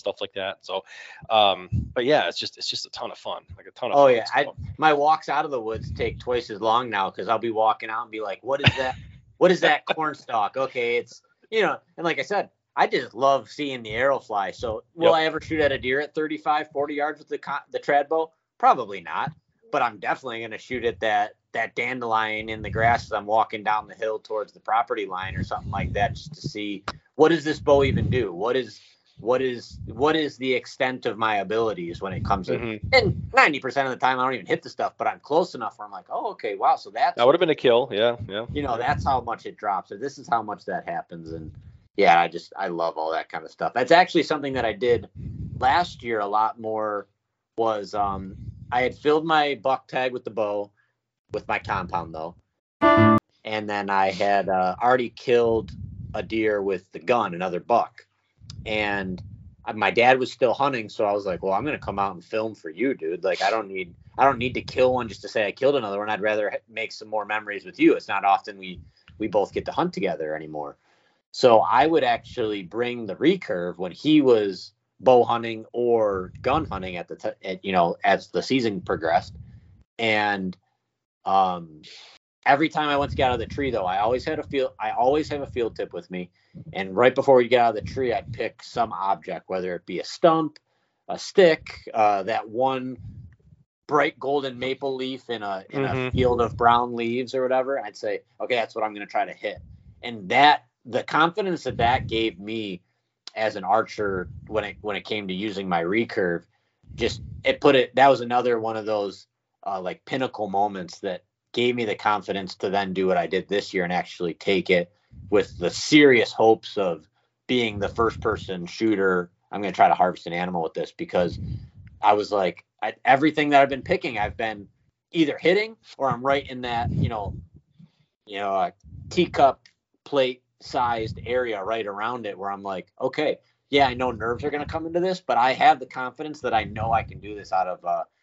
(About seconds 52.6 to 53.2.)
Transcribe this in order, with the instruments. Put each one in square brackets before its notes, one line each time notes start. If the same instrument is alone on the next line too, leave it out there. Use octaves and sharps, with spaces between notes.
[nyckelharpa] D4 [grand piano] E4
[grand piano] A2